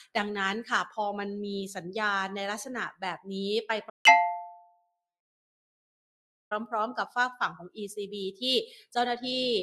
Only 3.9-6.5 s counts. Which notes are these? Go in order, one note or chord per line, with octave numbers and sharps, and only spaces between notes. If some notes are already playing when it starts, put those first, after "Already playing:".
F5 A5 C7 E7 F#7